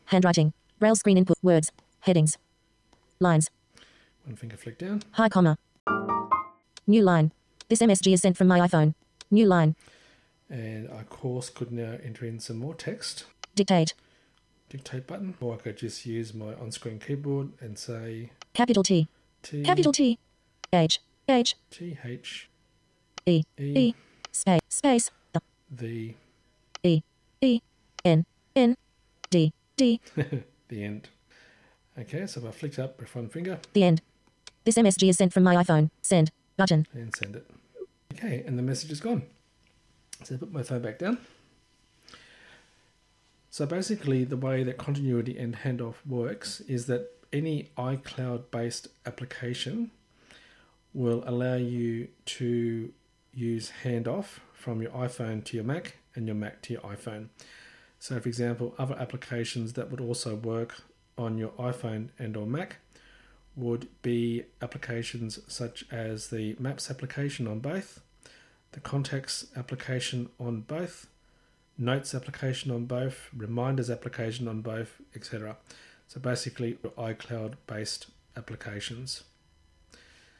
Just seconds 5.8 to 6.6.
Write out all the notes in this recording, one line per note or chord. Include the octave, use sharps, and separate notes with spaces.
A2 G3 D6 F6
A#5 D6
C6 D#6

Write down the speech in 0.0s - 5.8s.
Handwriting. Braille screen input. Words. Headings. Lines. One finger flick down. Hi comma.